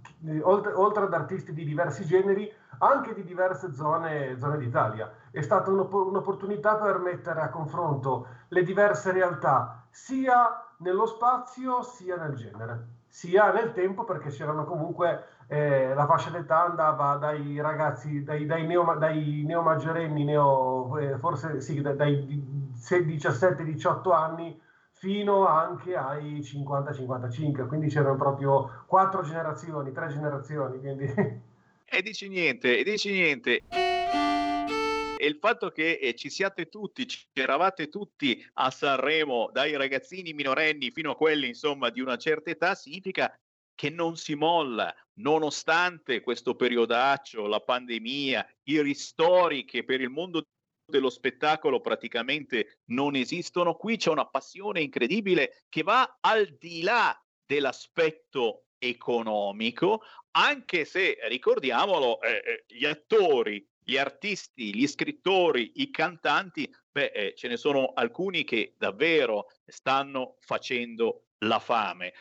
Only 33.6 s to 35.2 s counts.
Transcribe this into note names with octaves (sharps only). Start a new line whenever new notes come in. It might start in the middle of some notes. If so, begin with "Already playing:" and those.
F#4 F5
D4 G4
A4